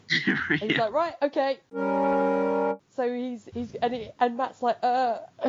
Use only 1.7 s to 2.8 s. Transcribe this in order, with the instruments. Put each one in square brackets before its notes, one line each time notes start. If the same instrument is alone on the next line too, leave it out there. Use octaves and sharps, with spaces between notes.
[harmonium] G3 C#4 A#4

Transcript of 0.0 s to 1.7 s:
And he's like, right, okay.